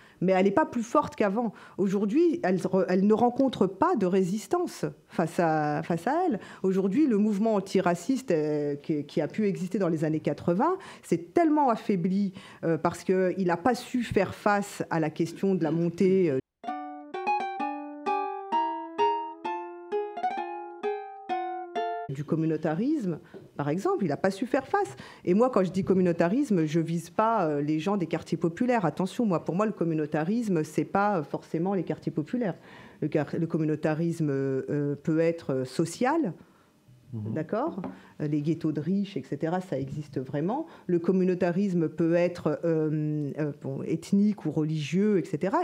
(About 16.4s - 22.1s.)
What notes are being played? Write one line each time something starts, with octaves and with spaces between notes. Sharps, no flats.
F5
D4 F#5
F#4 G5
G#5
G5
D4 G#5
G4 G#5
E4 A#5
G#4 A#5
F4 A5
G#4
F5
F#5
G5
F4 G#5
G#4 G5
F4 F#5
A4 F5